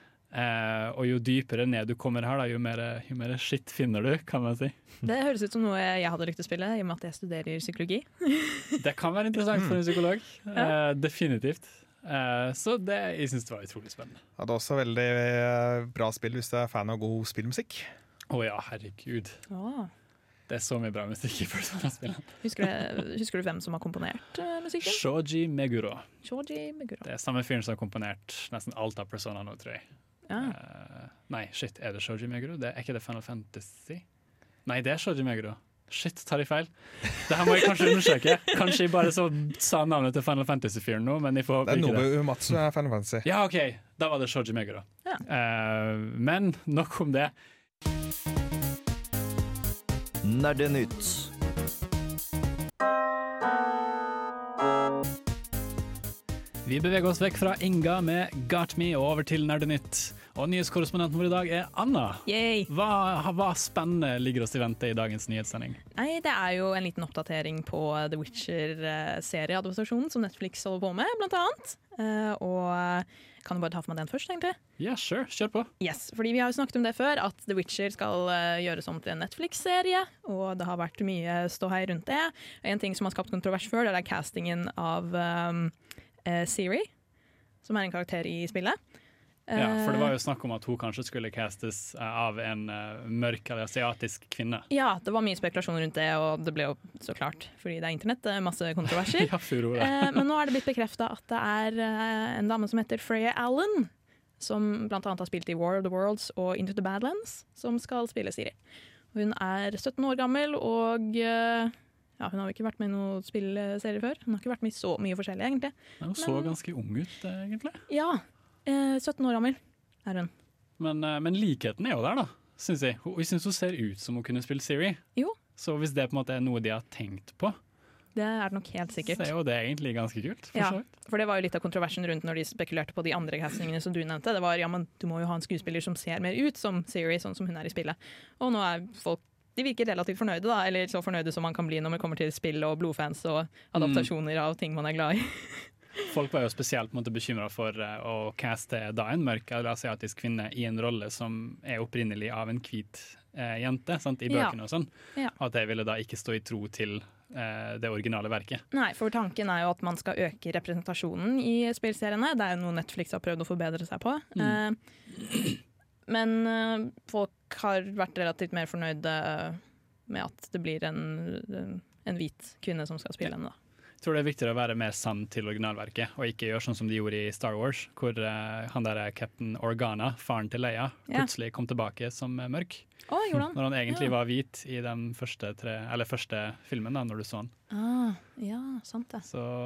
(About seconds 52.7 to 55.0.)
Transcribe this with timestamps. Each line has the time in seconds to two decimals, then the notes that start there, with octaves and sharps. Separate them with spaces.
52.80 C4 D#5
53.41 A#3 B3 A4
54.58 C#3 G#4 E5 A#5 D6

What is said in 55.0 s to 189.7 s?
Vi beveger oss vekk fra Inga med Got Me og over til Nerdenytt. Og nyhetskorrespondenten vår i dag er Anna. Yay. Hva, hva spennende ligger oss i vente i dagens nyhetssending? Nei, det er jo en liten oppdatering på The Witcher-serieadaptasjonen som Netflix holder på med, blant annet. Eh, og kan du bare ta for meg den først, egentlig? Ja, sure, kjør på. Yes, fordi Vi har jo snakket om det før, at The Witcher skal eh, gjøres om til en Netflix-serie. Og det har vært mye ståhei rundt det. En ting som har skapt kontrovers før, det er castingen av um, eh, Siri, som er en karakter i spillet. Ja, for det var Eh, jo snakk om at hun kanskje skulle castes eh, av en eh, mørk eller asiatisk kvinne. ja, det var mye spekulasjon rundt det, og det ble jo så klart, fordi det er internett, det er masse kontroverser. Ja, furore. Eh, men nå er det blitt bekrefta at det er eh, en dame som heter Freya Allen, som bl.a. har spilt i War of the Worlds og Into the Badlands, som skal spille Siri. Hun er 17 år gammel, og eh, ja, hun har jo ikke vært med i noen spillserie før. Hun har ikke vært med i så mye forskjellig, egentlig. Hun så ganske ung ut, eh, egentlig. Ja, eh, 17 år gammel er hun. Men, eh, men likheten er jo der, da, Synes jeg. Jeg syns hun ser ut som hun kunne spilt Siri. Jo. Så hvis det på en måte er noe de har tenkt på, Det er det nok helt sikkert. så er jo det egentlig ganske kult. For Ja, for det var jo litt av kontroversen rundt når de spekulerte på de andre castingene som du nevnte. Det var ja, men du må jo ha en skuespiller som ser mer ut som Siri, sånn som hun er i spillet. Og nå er folk de virker relativt fornøyde, da, eller så fornøyde som man kan bli når man kommer til spill og blodfans og adaptasjoner av ting man er glad i. Folk var jo spesielt bekymra for eh, å caste da en mørk eller asiatisk kvinne i en rolle som er opprinnelig av en hvit eh, jente, sant, i Ja. bøkene og sånn. Ja. At det ville da ikke stå i tro til eh, det originale verket. Nei, for tanken er jo at man skal øke representasjonen i spillseriene. Det er jo noe Netflix har prøvd å forbedre seg på. Eh, men eh, folk har vært relativt mer fornøyde med at det blir en, en hvit kvinne som skal spille henne. da. Tror det er viktigere å være mer sann til originalverket, og ikke gjøre sånn som de gjorde i Star Wars, hvor uh, han der Captain Organa, faren til Leia, plutselig kom tilbake som eh, mørk. Oh, han? Når han egentlig Ja. var hvit i den første, tre, eller første filmen, da, når du så han. Ah, ja, sant det. Så